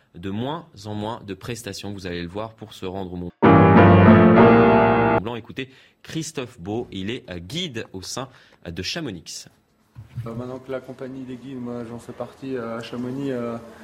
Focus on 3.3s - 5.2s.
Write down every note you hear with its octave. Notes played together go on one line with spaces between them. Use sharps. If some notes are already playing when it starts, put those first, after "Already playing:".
A1 G2 E3 G3 A#3
G1 G2 F3 A#3
A#1 A2 F3 A3
C2 A#2 G3 A#3